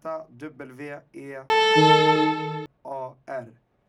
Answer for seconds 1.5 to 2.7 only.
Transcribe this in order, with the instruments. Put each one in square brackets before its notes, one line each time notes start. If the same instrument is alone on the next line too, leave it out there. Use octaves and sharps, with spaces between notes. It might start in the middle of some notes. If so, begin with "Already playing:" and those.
Already playing: [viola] A4
[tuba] D#3